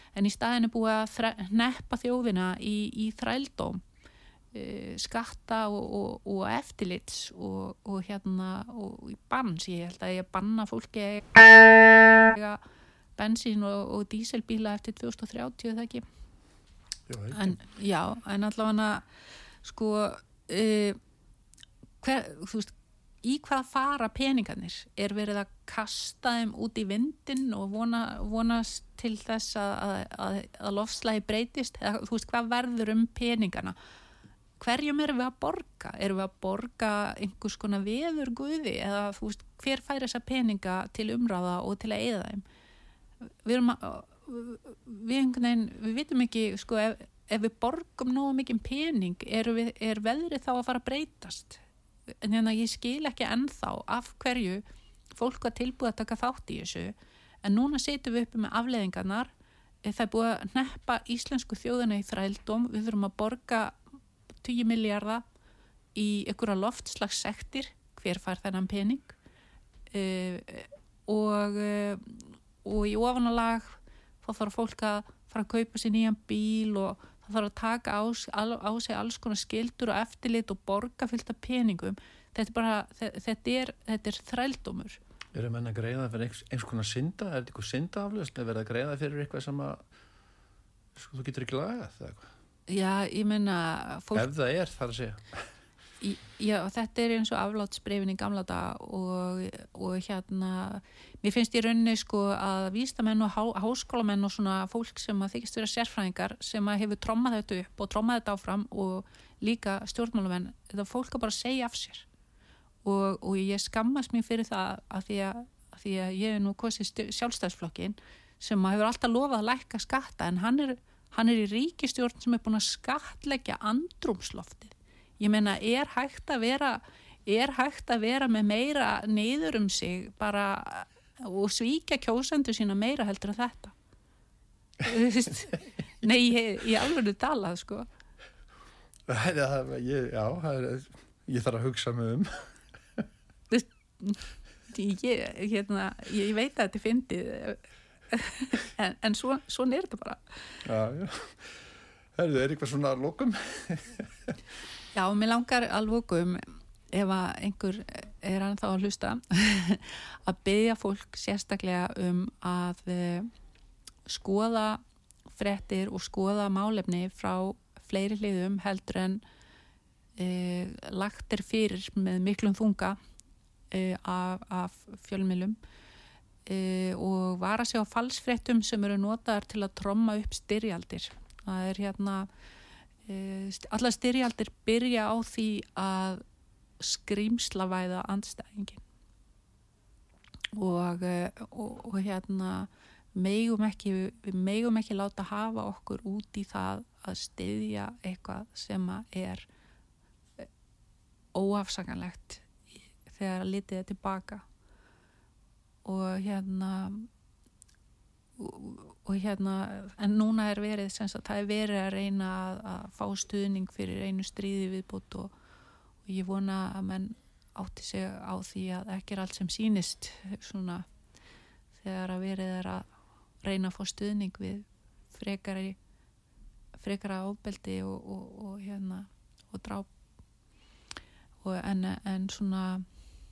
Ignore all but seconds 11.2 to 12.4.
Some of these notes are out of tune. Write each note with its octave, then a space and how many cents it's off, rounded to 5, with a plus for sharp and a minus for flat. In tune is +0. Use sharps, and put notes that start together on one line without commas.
A3 +25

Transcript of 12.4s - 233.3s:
eiga bensín og, og díselbíla eftir 2030 það ekki? Já, ekki. en, já, en allavega sko uh, hver, þú veist í hvað fara peningarnir? Er verið að kasta þeim út í vindin og vona, vonast til þess að, að, að, lofslægi breytist? Eða þú veist hvað verður um peningarna hverjum erum við að borga? Erum við að borga einhvers konar veður guði? Eða þú veist hver fær þessa peninga til umráða og til að eða þeim við erum að við einhvern veginn, við vitum ekki sko ef, ef við borgum nógu mikið pening er, við, er veðrið þá að fara að breytast? En að ég skil ekki ennþá af hverju fólk var tilbúið að taka þátt í þessu en núna setjum við uppi með afleðingarnar það er búið að neppa íslensku þjóðina í þrældóm, við þurfum að borga 10 miljardar í einhverja loftslagssektir. Hver fær þennan pening? Uh, og uh, og í ofanalag þá þarf fólk að fara að kaupa sér nýjan bíl og það þarf að taka á, á, sig alls konar skildur og eftirlit og borga fylgta peningum þetta er bara, þetta er, þetta er þrældumur Eru menn að greiða fyrir einhvers, einhvers konar synda? Er þetta eitthvað syndaaflöst? Er verið að greiða fyrir eitthvað sem að sko, þú getur ekki lagað? Já, ég menna fólk, Ef það er, þar að segja. Já, þetta er eins og aflátsbreyfin í gamla dag og, og hérna mér finnst í rauninni sko að vístamenn og há, háskólamenn og svona fólk sem að þykist vera sérfræðingar sem að hefur trommað þetta upp og trommað þetta áfram og líka stjórnmálamenn þetta fólk að bara segja af sér. Og, og ég skammast mér fyrir það að því að, að, því að ég er nú kosið sjálfstæðsflokkin sem að hefur alltaf lofað að lækka skatta en hann er, hann er í ríkistjórn sem er búin að skatleggja andrumsloftið ég meina er hægt að vera er hægt að vera með meira niður um sig bara og svíkja kjósendur sína meira heldur en þetta nei, ég, ég alveg talað sko Það, það, ég, já, það er, ég þarf að hugsa mig um. ég, hérna, ég veit að þetta er fyndið en, en svo, er þetta bara Já, já. Herðu, er eitthvað svona að lókum? Já, mér langar alvegum ef að einhver er hann þá að hlusta að byggja fólk sérstaklega um að eh, skoða frettir og skoða málefni frá fleiri hliðum heldur en e, lagt er fyrir með miklum þunga e, af, af fjölmilum e, og var að sjá falsfrettum sem eru notaðar til að tromma upp styrjaldir. Það er hérna allar styrjaldir byrja á því að skrýmslavæða andstæðingin og, og, og hérna megum ekki, við megum ekki láta hafa okkur út í það að styðja eitthvað sem er óafsakanlegt þegar að litið er tilbaka og hérna og, og hérna en núna er verið sem sagt, það er verið að reyna að, að fá stuðning fyrir einu stríði viðbútt og, og ég vona að menn átti sig á því að ekki er allt sem sínist svona þegar að verið er að reyna að fá stuðning við frekari frekara ofbeldi og, og, hérna og dráp. En, en svona